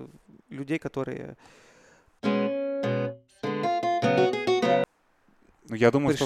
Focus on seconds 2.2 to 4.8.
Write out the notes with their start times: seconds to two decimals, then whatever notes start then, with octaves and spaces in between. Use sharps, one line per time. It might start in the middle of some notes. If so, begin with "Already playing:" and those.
2.23 B2 G#3 B3 C#4
2.83 B2 G#3 B3
3.43 D3 G#3 B3 D4
3.63 F4
3.83 F4
4.02 C#3 F#3 B3
4.17 F#4
4.33 G#4
4.47 F#4
4.62 C#3 F#3 B3 F4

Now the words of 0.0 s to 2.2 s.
людей, которые